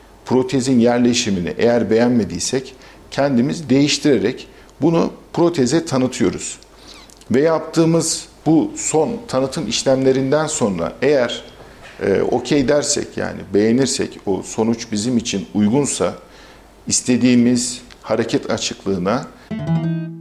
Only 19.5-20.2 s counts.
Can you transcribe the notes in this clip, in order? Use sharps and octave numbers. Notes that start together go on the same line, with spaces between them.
A3
D3
E3
A#3
D#4